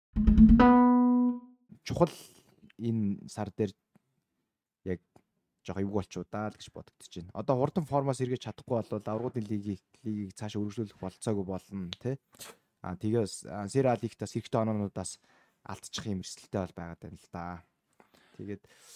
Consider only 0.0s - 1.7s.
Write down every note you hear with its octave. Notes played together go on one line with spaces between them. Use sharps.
G#3
G#3
A3
A#3
B3